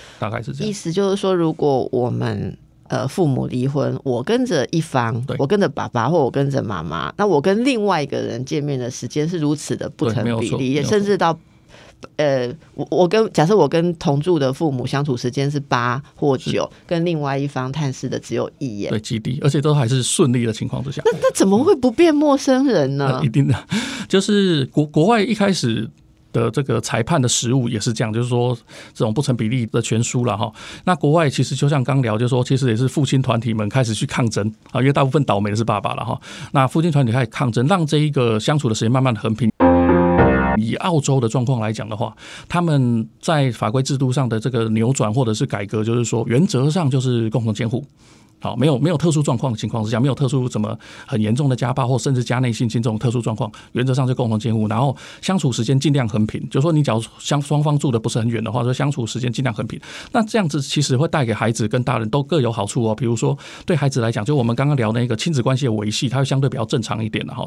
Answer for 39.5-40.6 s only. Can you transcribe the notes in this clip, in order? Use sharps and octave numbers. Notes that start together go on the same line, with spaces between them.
F2 C5
F3
C2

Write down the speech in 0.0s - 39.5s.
大概是这样。意思就是说，如果我们呃父母离婚，我跟着一方，我跟着爸爸或我跟着妈妈，那我跟另外一个人见面的时间是如此的不成比例，甚至到。呃，我我跟假设我跟同住的父母相处时间是八或九，跟另外一方探视的只有一眼，对，极低，而且都还是顺利的情况之下，那那怎么会不变陌生人呢？一定的，就是国国外一开始。的这个裁判的实务也是这样，就是说这种不成比例的全输了哈。那国外其实就像刚聊，就是说其实也是父亲团体们开始去抗争啊，因为大部分倒霉的是爸爸了哈。那父亲团体开始抗争，让这一个相处的时间慢慢的横平。